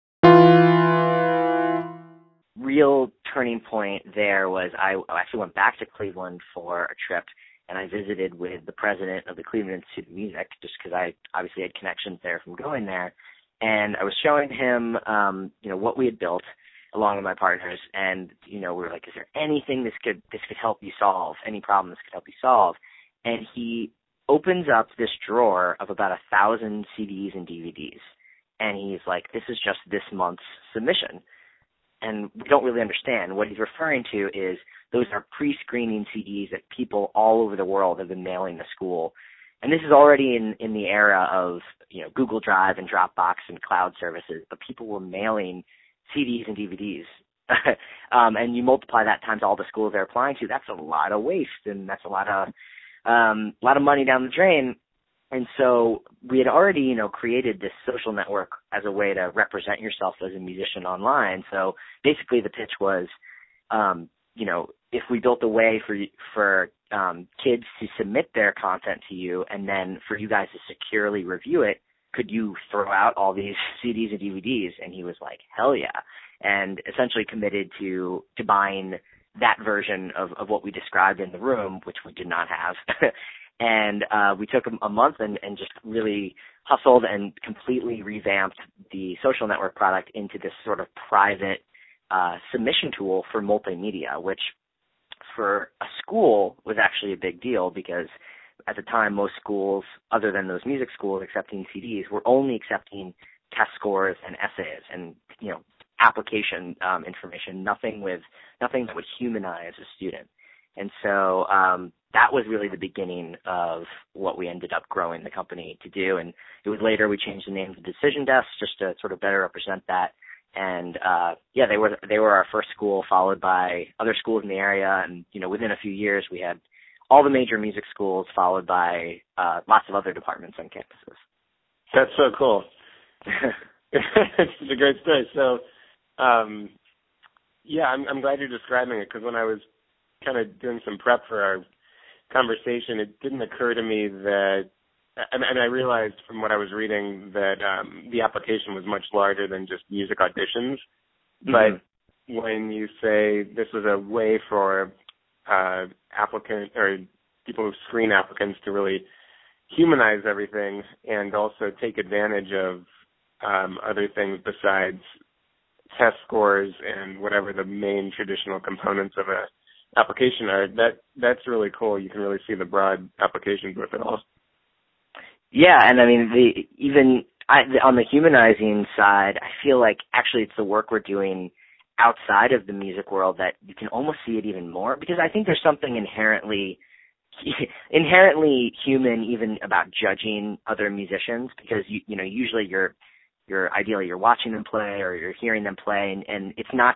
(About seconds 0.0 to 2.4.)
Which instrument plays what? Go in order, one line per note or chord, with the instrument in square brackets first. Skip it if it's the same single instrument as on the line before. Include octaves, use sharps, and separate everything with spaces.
[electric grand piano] E3 F4